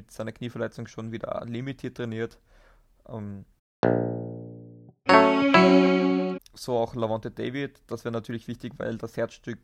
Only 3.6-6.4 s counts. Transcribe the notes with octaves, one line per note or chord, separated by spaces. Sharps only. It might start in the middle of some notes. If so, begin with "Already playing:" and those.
A#1
F#3 A3 C#4 C#5
F#3 E4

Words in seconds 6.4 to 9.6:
so auch Lavonte David, das wäre natürlich wichtig, weil das Herzstück